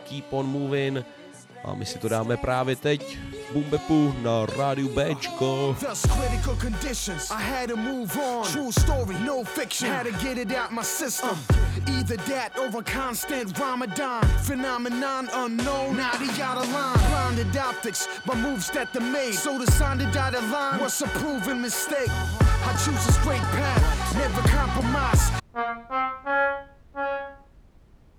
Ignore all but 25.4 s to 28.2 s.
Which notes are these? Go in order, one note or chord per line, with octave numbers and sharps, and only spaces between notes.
A#3
C4
C#4
C#4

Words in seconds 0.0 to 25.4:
Keep On Moving a my si to dáme právě teď Bumbepu na rádiu Bčko. Thus critical conditions. I had to move on. True story, no fiction. Had to get it out my system. Uh. Either that a constant Ramadan. Phenomenon unknown. Now they out of line. Blinded optics by moves that they made. So the sign the dotted line was a proven mistake. I choose a straight path, never compromise.